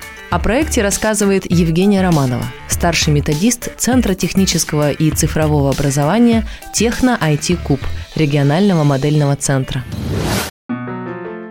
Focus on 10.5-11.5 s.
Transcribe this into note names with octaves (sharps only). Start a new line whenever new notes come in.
B2
F#3
F3
A3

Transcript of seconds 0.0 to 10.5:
О проекте рассказывает Евгения Романова, старший методист Центра технического и цифрового образования Техно-IT Куб регионального модельного центра.